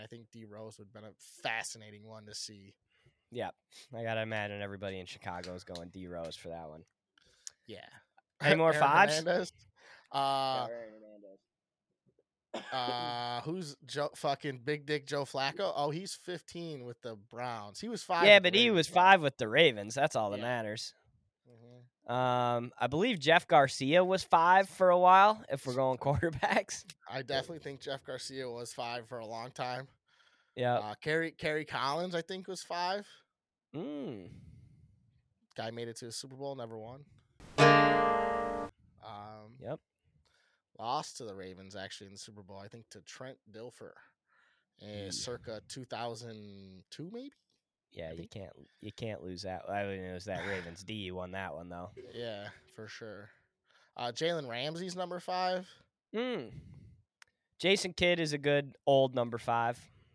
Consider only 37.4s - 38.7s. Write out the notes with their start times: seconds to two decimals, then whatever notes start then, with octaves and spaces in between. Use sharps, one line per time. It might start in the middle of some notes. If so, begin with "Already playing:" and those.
37.58 D3 G#3 A#3 D4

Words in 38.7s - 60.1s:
Um, Yep. Lost to the Ravens actually in the Super Bowl. I think to Trent Dilfer, Yeah. circa 2002, maybe. Yeah, you can't you can't lose that. I mean, it was that Ravens D You won that one though. Yeah, for sure. Uh, Jalen Ramsey's number five. Mm. Jason Kidd is a good old number five.